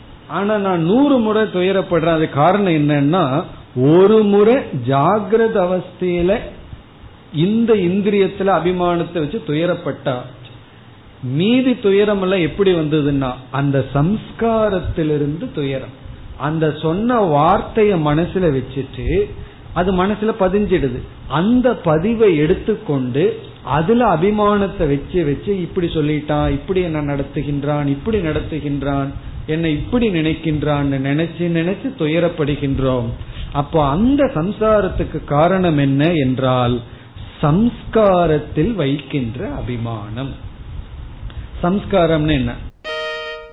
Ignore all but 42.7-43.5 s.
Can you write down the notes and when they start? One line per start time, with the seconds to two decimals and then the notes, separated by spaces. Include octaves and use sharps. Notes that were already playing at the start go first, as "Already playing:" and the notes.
42.85 A#4 D#5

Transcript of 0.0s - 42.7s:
ஆனா நான் நூறு முறை துயரப்படுறேன். அது காரணம் என்னன்னா ஒரு முறை ஜாகிரத அவஸ்தையில இந்த இந்திரியத்துல அபிமானத்தை வச்சு துயரப்பட்டா மீதி துயரம் எல்லாம் எப்படி வந்ததுன்னா அந்த சம்ஸ்காரத்திலிருந்து துயரம். அந்த சொன்ன வார்த்தைய மனசுல வச்சுட்டு அது மனசுல பதிஞ்சிடுது. அந்த பதிவை எடுத்துக்கொண்டு அதுல அபிமானத்தை வச்சு வச்சு இப்படி சொல்லிட்டான் இப்படி என்ன நடத்துகின்றான் இப்படி நடத்துகின்றான் என்னை இப்படி நினைக்கின்றான் நினைச்சு நினைச்சு துயரப்படுகின்றோம். அப்போ அந்த சம்சாரத்துக்கு காரணம் என்ன என்றால் சம்ஸ்காரத்தில் வைக்கின்ற அபிமானம். சம்ஸ்காரம்னு என்ன?